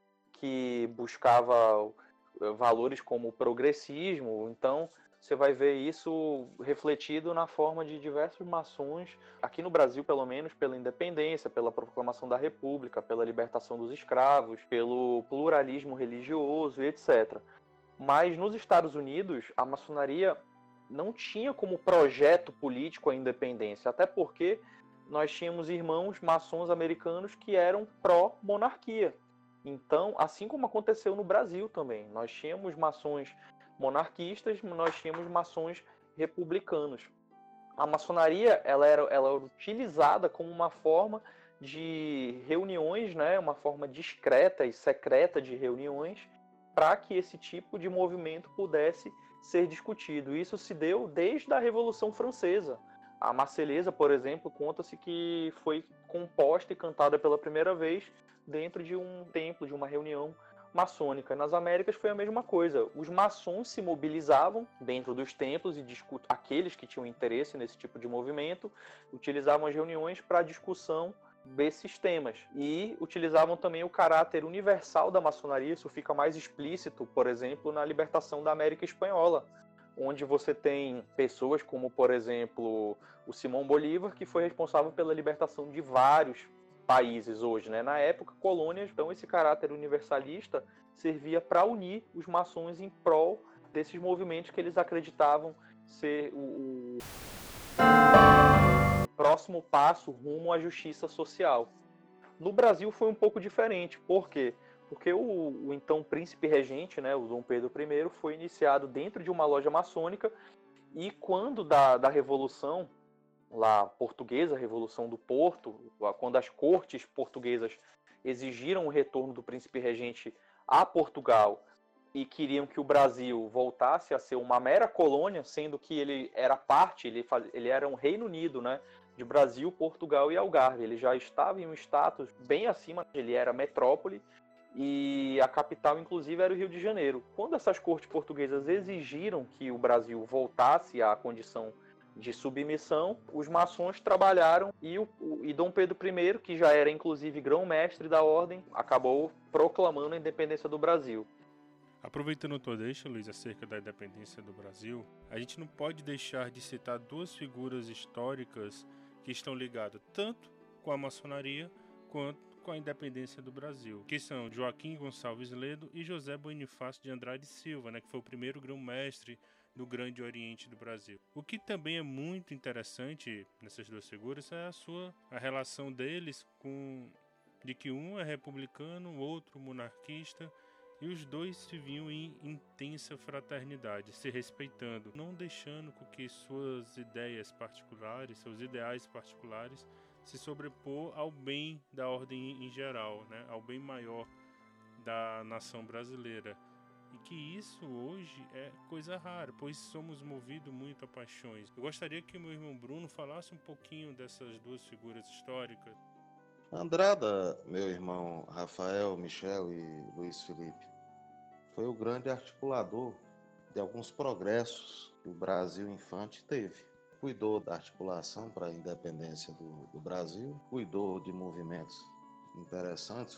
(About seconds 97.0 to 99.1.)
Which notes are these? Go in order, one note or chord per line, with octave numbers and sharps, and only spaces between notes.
D#2 D3 A#3 C4 C5 D5 E5 F5
G1 D2 C#3 G#3 A3 D5 C#6
G2 B2 F5